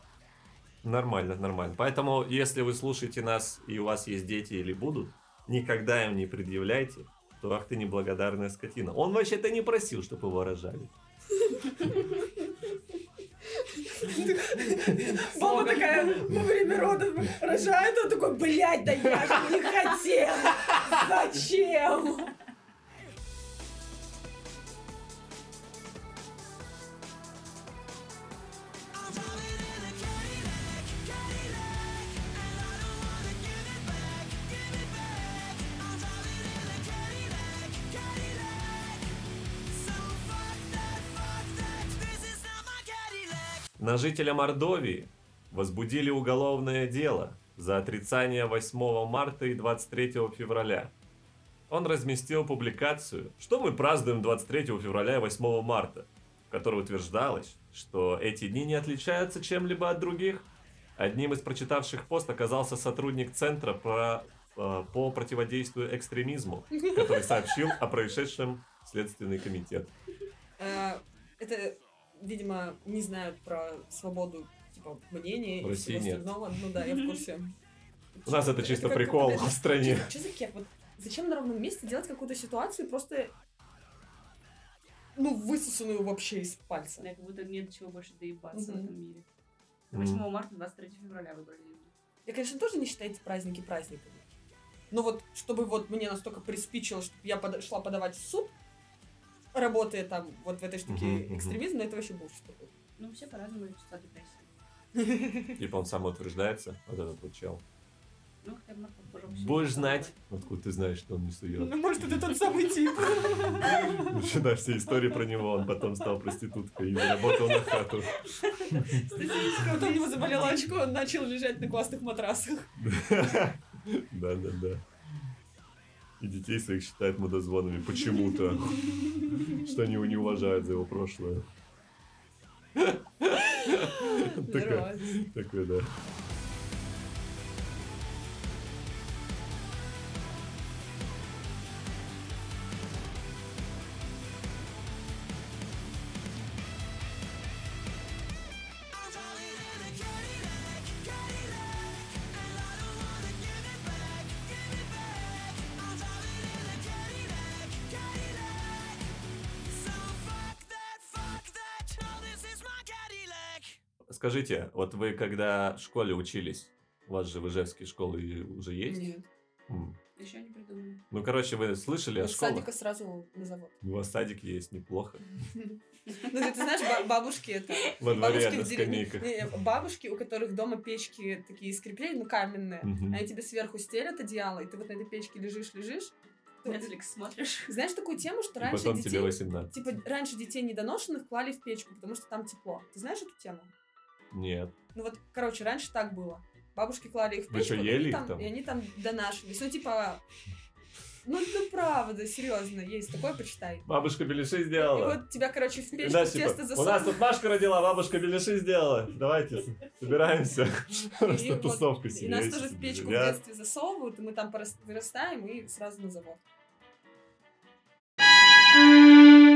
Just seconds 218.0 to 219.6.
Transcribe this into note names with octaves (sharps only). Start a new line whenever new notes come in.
G#5 B5
D4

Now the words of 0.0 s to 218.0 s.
Нормально, нормально. Поэтому, если вы слушаете нас и у вас есть дети или будут, никогда им не предъявляйте, что ах ты неблагодарная скотина. Он вообще-то не просил, чтобы его рожали. Мама такая во время родов рожает, он такой, блядь, да я же не хотел! Зачем? На жителя Мордовии возбудили уголовное дело за отрицание 8 марта и 23 февраля. Он разместил публикацию, что мы празднуем 23 февраля и 8 марта, в которой утверждалось, что эти дни не отличаются чем-либо от других. Одним из прочитавших пост оказался сотрудник Центра про- э, по противодействию экстремизму, который сообщил о происшедшем Следственный комитет. Э, Это, видимо, не знают про свободу типа мнения В и России всего нет. остального. Ну да, я в курсе. У нас это чисто прикол в стране. Что за кек? Вот зачем на ровном месте делать какую-то ситуацию просто ну, высосанную вообще из пальца. Да, как будто нет чего больше доебаться в этом мире. М. 8 марта, 23 февраля выбрали. Я, конечно, тоже не считаю эти праздники праздниками. Но вот, чтобы вот мне настолько приспичило, чтобы я пода- шла подавать в суд, работая там вот в этой штуке мгм. экстремизма, это вообще буllshit какой-то. Ну, все по-разному числа депрессии. Типа он самоутверждается, вот этот вот чел. Ну, хотя бы Будешь знать, откуда ты знаешь, что он не сует. Ну, может, это тот самый тип. Да, все истории про него, он потом стал проституткой и заработал на хату. Потом у него заболело очко, он начал лежать на классных матрасах. Да, да, да. И детей своих считает мудозвонами почему-то. Что они его не уважают за его прошлое. Такое, да. Скажите, вот вы когда в школе учились, у вас же в Ижевске школы уже есть? Нет. М. Еще не придумали. Ну, короче, вы слышали о Из школах? садика сразу на завод. У вас садик есть, неплохо. Ну, ты знаешь, ба- бабушки это... Во дворе Бабушки, на в деревне- скамейках. бабушки, у которых дома печки такие скрепления, ну, каменные. Они тебе сверху стелят одеяло, и ты вот на этой печке лежишь, лежишь. Netflix смотришь? Знаешь такую тему, что раньше потом детей... тебе 18. Типа, раньше детей недоношенных клали в печку, потому что там тепло. Ты знаешь эту тему? Нет. Ну вот, короче, раньше так было. Бабушки клали их в Вы печку, и, ели они их там, там? и они там донашивались. Ну, типа... Ну, ну, правда, серьезно, есть такое, почитай. Бабушка беляши И сделала. вот тебя, короче, в печку Да, типа, тесто у нас тут Машка родила, бабушка беляши сделала. Давайте, собираемся. Просто тусовка И нас тоже в печку в детстве засовывают, и мы там вырастаем, и сразу на завод.